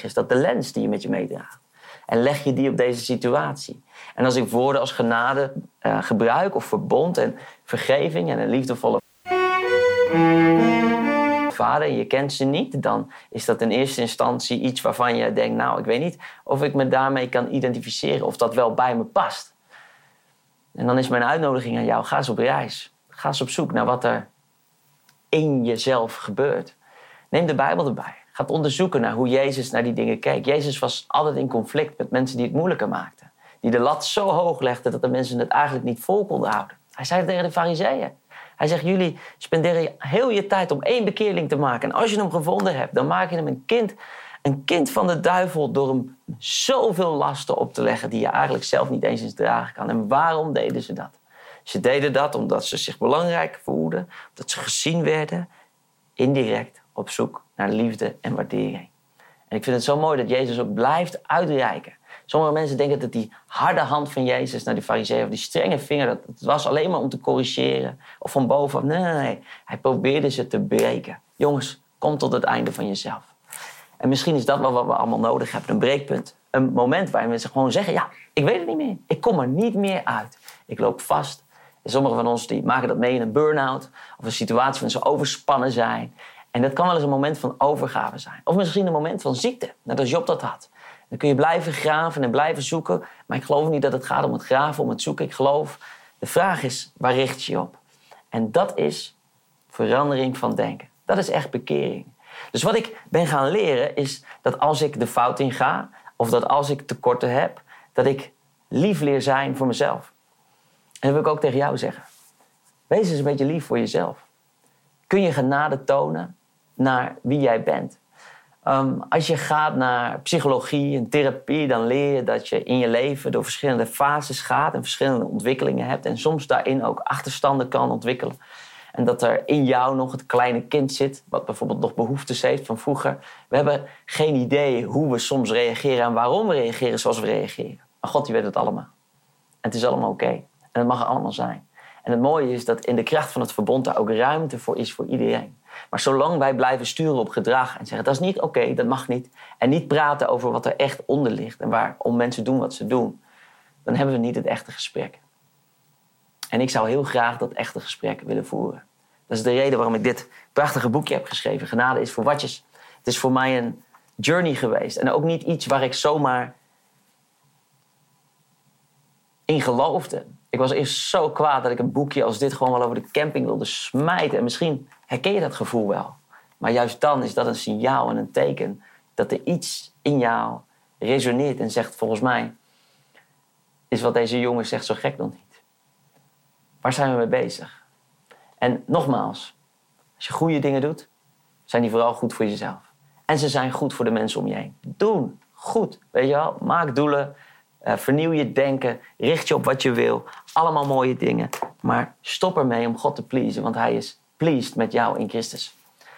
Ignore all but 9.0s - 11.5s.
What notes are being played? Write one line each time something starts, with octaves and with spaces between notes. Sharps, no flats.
F#4
B4
E3
A#3
D4